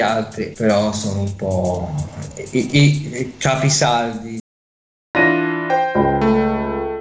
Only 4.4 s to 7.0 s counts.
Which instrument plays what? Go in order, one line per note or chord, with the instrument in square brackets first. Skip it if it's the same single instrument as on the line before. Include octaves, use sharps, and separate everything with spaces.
[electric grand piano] E3 D4 F4 [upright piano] A#6 D#7
[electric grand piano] C5 G5
[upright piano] C#2
[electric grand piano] A3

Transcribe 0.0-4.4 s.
altri, però sono un po' i, i, i capisaldi